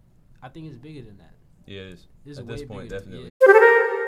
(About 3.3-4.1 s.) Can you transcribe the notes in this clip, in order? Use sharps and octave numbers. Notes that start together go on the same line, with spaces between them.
C5
G4
A4
A#4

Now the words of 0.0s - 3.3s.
I think it's bigger than that. yeah, it is. It's At this point, definitely.